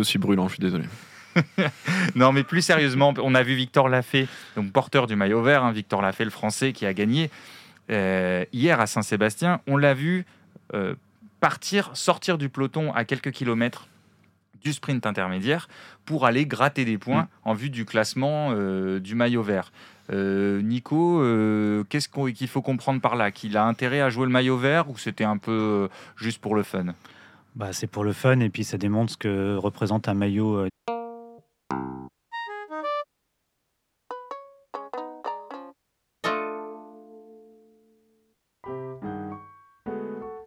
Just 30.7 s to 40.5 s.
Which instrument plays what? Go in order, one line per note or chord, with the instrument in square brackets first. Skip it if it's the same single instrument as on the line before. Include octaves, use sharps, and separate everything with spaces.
[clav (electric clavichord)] A#3
C2
[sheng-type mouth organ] A#5
G#4
D#4
D5
[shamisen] B4
C#5
G#3 C#4
B3 D#4
G#3 D5 A#5
F3 C#4
[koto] A3 D4 F4 A4 D#5
[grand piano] C3 G4 B5
G2 D#3 G#4 F#5 G6
C#6
D3 G#3 A3 B3 F#4 G#4
A4 F#5 C#6